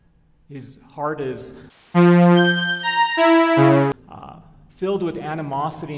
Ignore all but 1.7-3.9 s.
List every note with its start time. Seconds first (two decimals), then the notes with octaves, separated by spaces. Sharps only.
1.94 F3
2.35 G6
2.83 A#5
3.17 E4
3.57 C#3